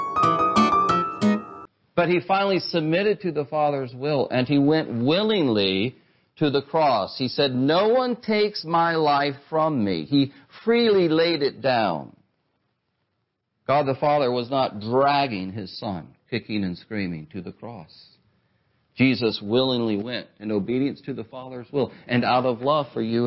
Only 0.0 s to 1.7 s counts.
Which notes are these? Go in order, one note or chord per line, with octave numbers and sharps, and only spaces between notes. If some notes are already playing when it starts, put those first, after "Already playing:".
Already playing: C#6
D#6
E3 D6
D#6
A3 D4 F#4 D6
D6
F3 E6
G#3 B3 D#4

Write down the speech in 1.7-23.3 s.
But he finally submitted to the Father's will and he went willingly to the cross. He said, No one takes my life from me. He freely laid it down. God the Father was not dragging his son, kicking and screaming, to the cross. Jesus willingly went in obedience to the Father's will and out of love for you